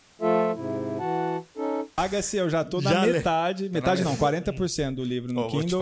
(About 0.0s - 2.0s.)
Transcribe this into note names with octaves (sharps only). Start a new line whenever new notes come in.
F3 A3 F4 A4 E5
G#2 C3 E4
E3 F#4 F#5 A5
C#4 D#4 A4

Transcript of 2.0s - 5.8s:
Agassi, eu já tô na Já lê. metade, metade não, 40% do livro no Ó, vou te Kindle.